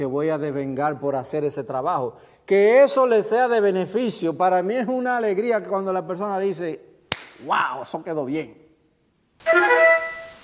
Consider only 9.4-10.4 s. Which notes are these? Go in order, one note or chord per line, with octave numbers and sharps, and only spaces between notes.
E5
F4
G#5
B4
E5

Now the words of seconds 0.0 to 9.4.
voy a devengar por hacer ese trabajo, que eso le sea de beneficio. Para mí es una alegría cuando la persona dice, wow, eso quedó bien.